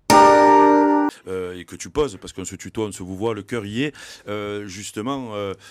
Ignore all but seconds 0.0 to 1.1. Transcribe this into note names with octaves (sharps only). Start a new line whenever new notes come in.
D4 G4 A#4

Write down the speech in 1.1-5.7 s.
euh, et que tu poses, parce qu'on se tutoie, on se vous voit, le cœur y est, euh, justement, euh,